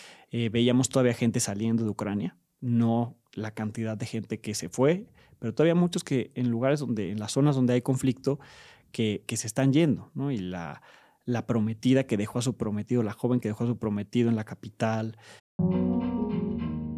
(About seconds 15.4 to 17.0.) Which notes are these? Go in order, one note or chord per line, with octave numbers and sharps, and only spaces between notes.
F#2
B3
A#3
A#3
G#3
F#2
D#2
D#3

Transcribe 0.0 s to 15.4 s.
Eh, veíamos todavía gente saliendo de Ucrania, no la cantidad de gente que se fue, pero todavía muchos que en lugares donde, en las zonas donde hay conflicto, que, que se están yendo, ¿no? Y la, la, prometida que dejó a su prometido, la joven que dejó a su prometido en la capital,